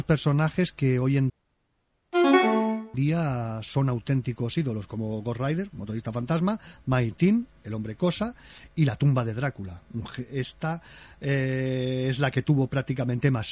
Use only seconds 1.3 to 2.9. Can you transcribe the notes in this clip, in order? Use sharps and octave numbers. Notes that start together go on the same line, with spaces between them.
F4
C#4
F#4
A3